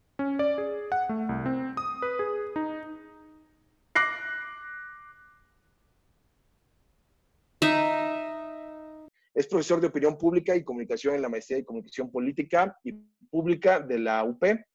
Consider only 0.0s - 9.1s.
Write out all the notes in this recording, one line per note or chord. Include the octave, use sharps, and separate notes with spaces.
C#4
D5
G#4
F#5
A3
C2
C4
D#6
B4
G#4
D#4
D6 F#6 A#6 C7
D#4 E5